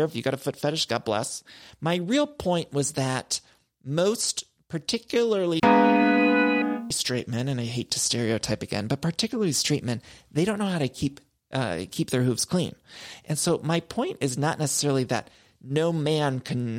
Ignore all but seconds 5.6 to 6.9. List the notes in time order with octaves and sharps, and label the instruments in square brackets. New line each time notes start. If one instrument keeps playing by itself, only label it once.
[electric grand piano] G#3 B3 [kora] A#3 [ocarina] D4 [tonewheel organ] B4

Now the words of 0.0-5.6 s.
If you got a foot fetish, God bless. My real point was that most particularly